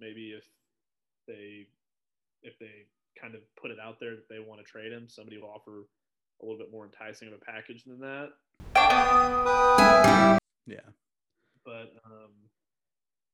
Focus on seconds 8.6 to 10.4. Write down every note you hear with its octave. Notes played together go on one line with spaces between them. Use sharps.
D4 G5 C#6
B3 D#6
B4 G5 D#6
E5 G#5
G3 E4 G4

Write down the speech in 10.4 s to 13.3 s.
Yeah, but um,